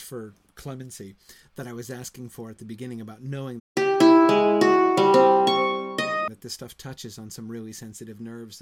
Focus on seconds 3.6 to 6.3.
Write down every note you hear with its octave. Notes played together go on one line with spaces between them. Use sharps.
G4
E4
G#3
F#4
G3
C4
C#6
D#5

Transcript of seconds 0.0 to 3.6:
for clemency that I was asking for at the beginning about knowing